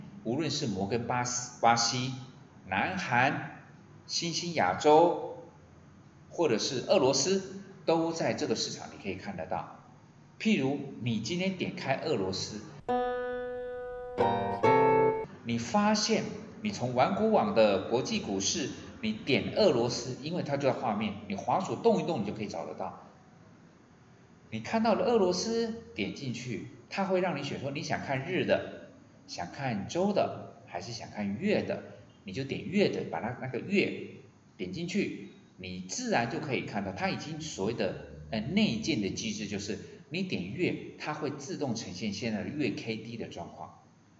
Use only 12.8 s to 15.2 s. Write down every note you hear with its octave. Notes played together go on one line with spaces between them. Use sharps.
B3
G2 A#2 B4 G5 A#5
C3 E3 A4 C#5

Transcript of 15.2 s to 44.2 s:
你发现你从玩股网的国际股市。你点俄罗斯，因为它就在画面，你滑鼠动一动，你就可以找得到。你看到了俄罗斯，点进去，它会让你选说你想看日的，想看周的，还是想看月的，你就点月的，把它那个月点进去，你自然就可以看到，它已经所谓的呃内建的机制，就是 你点月，它会自动呈现现在的月 K D 的状况。